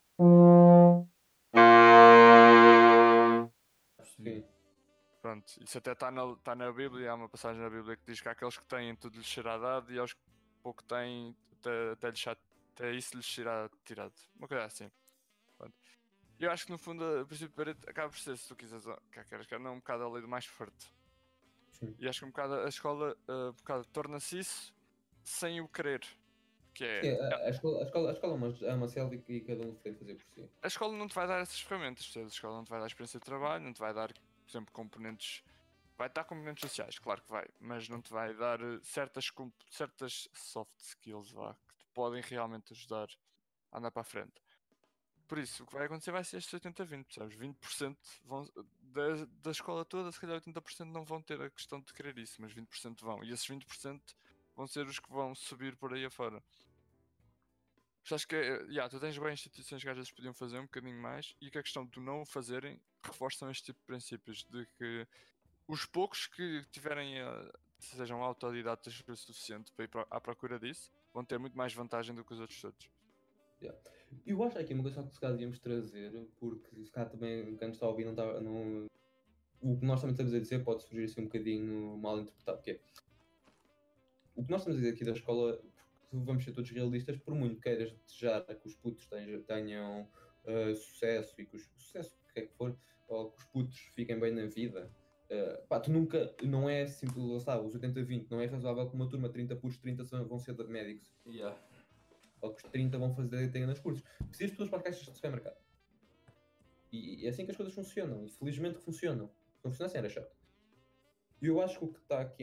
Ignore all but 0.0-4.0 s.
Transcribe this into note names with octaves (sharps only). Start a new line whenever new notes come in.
F3
A#2 A#3